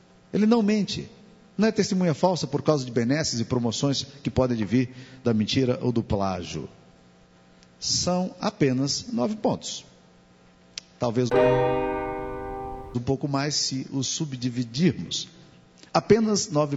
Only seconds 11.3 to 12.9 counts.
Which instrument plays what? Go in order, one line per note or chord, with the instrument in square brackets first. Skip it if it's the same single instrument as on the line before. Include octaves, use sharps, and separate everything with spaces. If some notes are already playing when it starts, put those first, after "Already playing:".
[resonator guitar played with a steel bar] C3 D#4 [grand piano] G4 B4